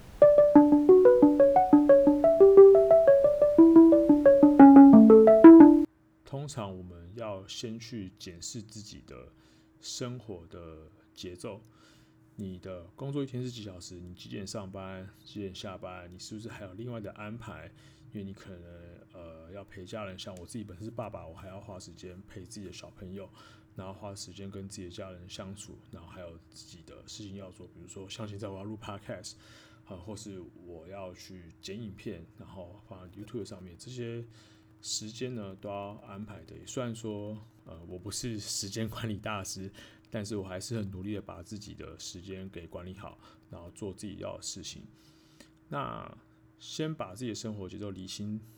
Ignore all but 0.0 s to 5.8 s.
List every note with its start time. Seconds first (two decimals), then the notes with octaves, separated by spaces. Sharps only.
0.22 D5
0.38 D5
0.56 D4
0.72 D4
0.89 F#4
1.05 B4
1.22 D4
1.40 C#5
1.56 F#5
1.73 D4
1.89 C#5
2.07 D4
2.24 E5
2.40 G4
2.57 G4
2.75 E5
2.91 E5
3.08 C#5
3.24 D5
3.42 D5
3.58 E4
3.76 E4
3.92 D5
4.09 D4
4.26 C#5
4.43 D4
4.60 C#4
4.76 C#4
4.93 A3
5.10 A4
5.27 E5
5.44 E4
5.60 D4